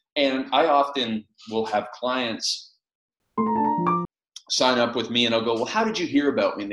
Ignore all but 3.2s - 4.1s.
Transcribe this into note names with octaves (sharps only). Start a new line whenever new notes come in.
A3 C6
A#5
D4 A5
A#5
F3
D6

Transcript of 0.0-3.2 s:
and I often will have clients